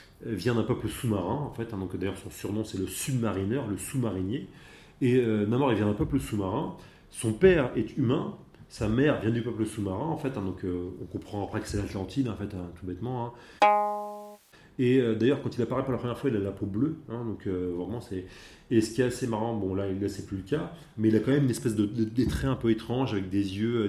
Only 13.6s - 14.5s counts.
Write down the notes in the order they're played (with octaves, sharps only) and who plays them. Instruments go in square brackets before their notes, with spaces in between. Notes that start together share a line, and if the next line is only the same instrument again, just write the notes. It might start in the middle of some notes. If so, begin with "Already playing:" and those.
[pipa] G#3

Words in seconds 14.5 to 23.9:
Et euh, d'ailleurs, quand il apparaît pour la première fois, il a la peau bleue. Hein, donc euh, vraiment, c'est. Et ce qui est assez marrant, bon là, là c'est plus le cas, mais il a quand même une espèce de, des traits un peu étranges avec des yeux, euh,